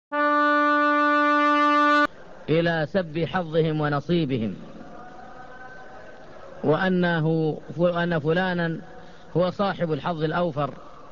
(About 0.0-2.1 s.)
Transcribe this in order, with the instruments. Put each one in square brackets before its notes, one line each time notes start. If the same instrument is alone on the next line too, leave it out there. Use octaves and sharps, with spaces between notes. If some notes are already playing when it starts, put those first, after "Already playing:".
[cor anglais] D4